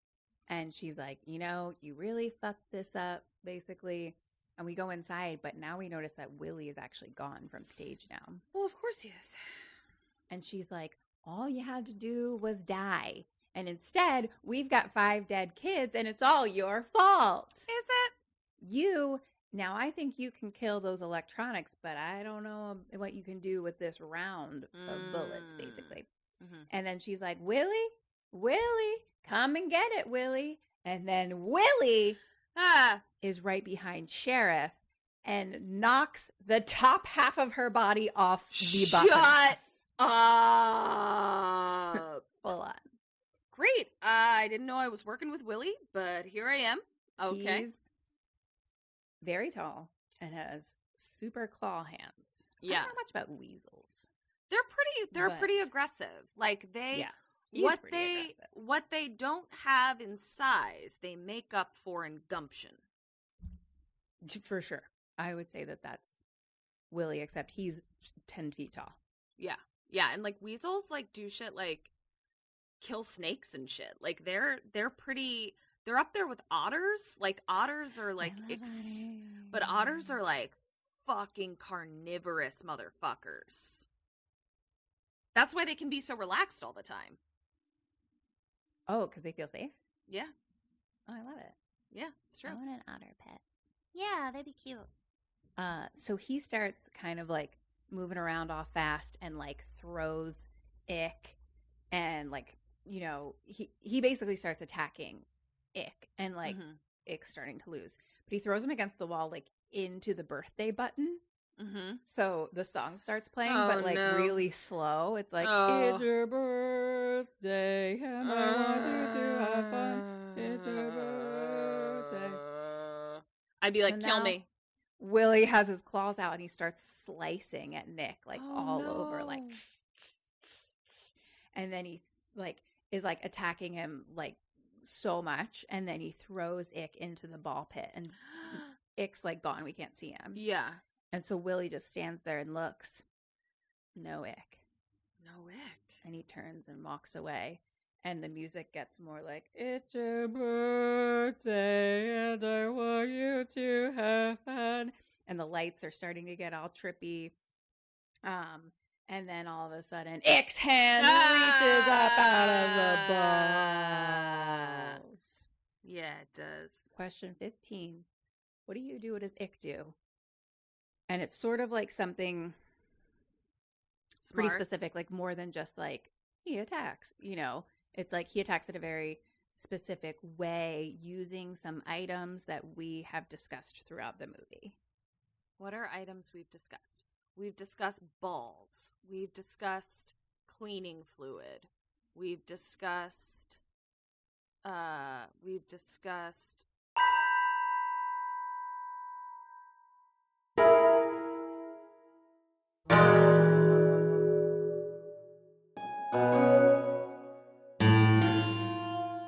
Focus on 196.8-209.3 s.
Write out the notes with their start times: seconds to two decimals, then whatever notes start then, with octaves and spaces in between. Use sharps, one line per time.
196.96 A#5 B5 G6 B6
200.58 E4 G#4 A#4
202.90 A#2 E3 G3 G#3 F#4 G#4 D5
205.77 G#5
206.12 B2 B4 F#5
206.32 C#4 G#4 C#5 F#5
207.80 A2
208.21 F4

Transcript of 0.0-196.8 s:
and she's like you know you really fucked this up basically and we go inside but now we notice that willy is actually gone from stage now Well, of course he is. and she's like all you had to do was die and instead we've got five dead kids and it's all your fault Is it? you now i think you can kill those electronics but i don't know what you can do with this round of bullets Mm. basically Mhm. and then she's like willy willy come and get it willy and then willy Ah, is right behind sheriff and knocks the top half of her body off the shut up. Full on. Great. Uh, I didn't know I was working with Willy, but here I am. Okay. He's very tall and has super claw hands. I Yeah. don't know much about weasels. They're pretty they're But- pretty aggressive. Like they Yeah. He's what they aggressive. what they don't have in size, they make up for in gumption. For sure. I would say that that's Willy, except he's 10 feet tall. Yeah. Yeah, and like weasels like do shit like kill snakes and shit. Like they're they're pretty they're up there with otters. Like otters are like ex- but otters are like fucking carnivorous motherfuckers. That's why they can be so relaxed all the time. Oh, because they feel safe? Yeah. Oh, I love it. Yeah, it's true. I want an otter pet. Yeah, that'd be cute. Uh, so he starts kind of like moving around all fast and like throws Ick and like you know he he basically starts attacking Ick and like Mhm. Ick's starting to lose, but he throws him against the wall like into the birthday button. Mm-hmm. So the song starts playing, Oh, but like no. really slow. It's like Oh. it's your birthday and I want you to have fun. It's your birthday. I'd be So like, kill me. Willy has his claws out and he starts slicing at Nic like Oh, all over like and then he like is like attacking him like so much and then he throws Ick into the ball pit and Ick's like gone we can't see him. Yeah. And so Willy just stands there and looks. No Ick. No ick. and he turns and walks away. And the music gets more like it's your birthday and I want you to have fun. And the lights are starting to get all trippy. Um and then all of a sudden Ick's hand reaches up out of the balls. Yeah, it does. question 15 what do you do? What does Ick do and it's sort of like something pretty specific, like more than just like he attacks, you know. It's like he attacks in a very specific way using some items that we have discussed throughout the movie. What are items we've discussed? We've discussed balls. We've discussed cleaning fluid. We've discussed uh we've discussed